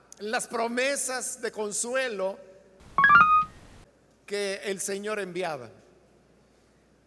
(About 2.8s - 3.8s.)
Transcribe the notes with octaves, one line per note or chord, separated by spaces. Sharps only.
C#6
G#6
D6
F6
D#6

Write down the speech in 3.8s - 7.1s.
que el Señor enviaba.